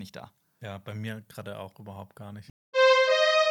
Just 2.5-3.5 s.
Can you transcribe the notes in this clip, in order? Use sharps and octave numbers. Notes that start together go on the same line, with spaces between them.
C5
D#5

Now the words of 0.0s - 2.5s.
nicht da. Ja, bei mir gerade auch überhaupt gar nicht.